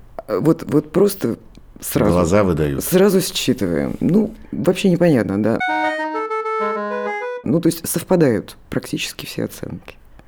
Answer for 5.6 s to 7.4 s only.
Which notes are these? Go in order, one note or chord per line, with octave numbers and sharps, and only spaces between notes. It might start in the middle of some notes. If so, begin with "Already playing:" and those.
Already playing: F#5
D#4
D#5
D#4
A4
A4
A4
G#3
G#3
B4
G#4
B4